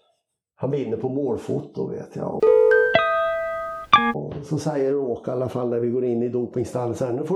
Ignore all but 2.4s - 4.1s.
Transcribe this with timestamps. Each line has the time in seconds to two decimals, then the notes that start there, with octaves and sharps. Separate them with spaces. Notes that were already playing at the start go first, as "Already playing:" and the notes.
2.43 A4 B4
2.71 G6
2.95 E5 D#6
3.93 A#3 G#5 D6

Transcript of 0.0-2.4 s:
han vinner på målfoto vet jag.